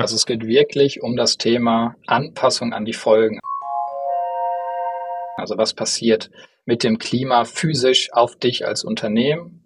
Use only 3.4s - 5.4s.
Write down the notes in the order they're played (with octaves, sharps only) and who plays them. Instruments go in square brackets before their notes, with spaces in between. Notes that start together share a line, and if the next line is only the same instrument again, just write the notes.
[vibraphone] C6 C#6
F5 G#5 C6
C#5 F5
[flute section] C5 A#5 [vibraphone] F5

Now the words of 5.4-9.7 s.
Also was passiert mit dem Klima physisch auf dich als Unternehmen?